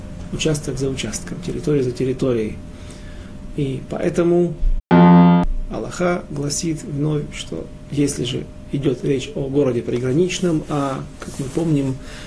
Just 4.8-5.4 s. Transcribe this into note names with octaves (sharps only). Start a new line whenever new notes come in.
F2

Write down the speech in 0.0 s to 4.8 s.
участок за участком, территория за территорией. И поэтому